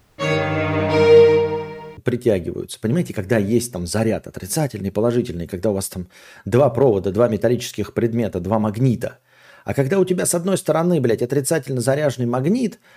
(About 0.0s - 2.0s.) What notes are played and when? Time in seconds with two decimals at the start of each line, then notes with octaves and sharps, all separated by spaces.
0.20 G2 D#3 C#5
0.90 A#4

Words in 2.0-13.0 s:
притягиваются. Понимаете, когда есть там заряд отрицательный, положительный, когда у вас там два провода, два металлических предмета, два магнита, а когда у тебя с одной стороны, блядь, отрицательно заряженный магнит,